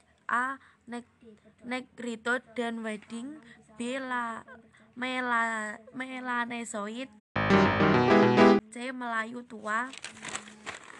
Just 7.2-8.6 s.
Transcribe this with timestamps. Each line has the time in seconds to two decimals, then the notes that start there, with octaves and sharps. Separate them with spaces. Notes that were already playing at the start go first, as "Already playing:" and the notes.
7.36 G#1
7.50 F#2 D#3 G3
7.65 G#1
7.80 F#2 D#3 G3
7.94 B2
8.08 G#3 B3 E4 G4
8.22 B2
8.37 G#3 B3 E4 G4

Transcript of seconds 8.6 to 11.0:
C. Melayu tua